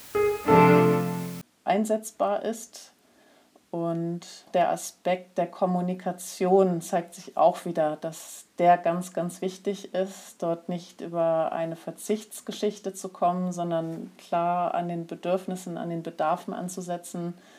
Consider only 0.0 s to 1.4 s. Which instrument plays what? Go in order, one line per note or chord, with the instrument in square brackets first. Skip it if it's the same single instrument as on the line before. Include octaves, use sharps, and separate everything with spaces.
[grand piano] G#4
[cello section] C3 F3 A3 D4 F4 [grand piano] A4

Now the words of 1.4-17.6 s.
einsetzbar ist. Und der Aspekt der Kommunikation zeigt sich auch wieder, dass der ganz, ganz wichtig ist, dort nicht über eine Verzichtsgeschichte zu kommen, sondern klar an den Bedürfnissen, an den Bedarfen anzusetzen